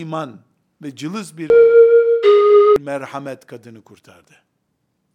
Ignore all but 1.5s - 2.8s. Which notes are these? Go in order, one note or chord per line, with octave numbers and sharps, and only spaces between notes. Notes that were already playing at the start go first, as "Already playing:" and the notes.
Already playing: A#4
G#4